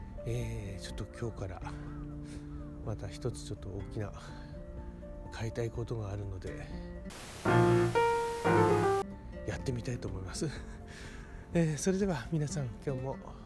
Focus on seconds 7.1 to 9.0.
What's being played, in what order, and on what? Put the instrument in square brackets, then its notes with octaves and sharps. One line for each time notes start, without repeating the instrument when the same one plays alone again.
[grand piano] B1 A#2 F3
A#4
A1 G#2 F3 A#4
A4
G#4
G4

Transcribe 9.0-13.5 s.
やってみたいと思います、えー、それでは皆さん今日も